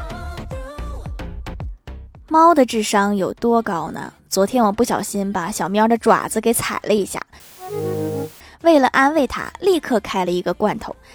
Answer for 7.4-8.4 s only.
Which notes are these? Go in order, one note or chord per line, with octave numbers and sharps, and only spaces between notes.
F#4
G#2 D#3 G#4
F#4
D#4
C#4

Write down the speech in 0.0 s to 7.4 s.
猫的智商有多高呢？昨天我不小心把小喵的爪子给踩了一下，